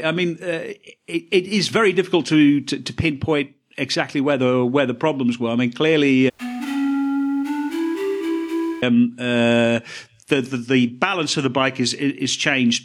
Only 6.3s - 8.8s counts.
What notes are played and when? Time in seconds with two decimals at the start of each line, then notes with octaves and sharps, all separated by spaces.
6.40 B3
6.61 D4
6.66 C#4
7.44 D4
7.71 E4
7.96 G4
8.22 E4
8.48 E4